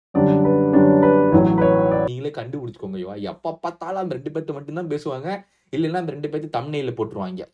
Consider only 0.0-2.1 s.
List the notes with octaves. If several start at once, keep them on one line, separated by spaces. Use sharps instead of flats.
F#2 D3 G3 D4 D5
B4
F#2 D3 G3 D4 C#5
B4
A1 A2 F#3 C#5
B4
C#5
D5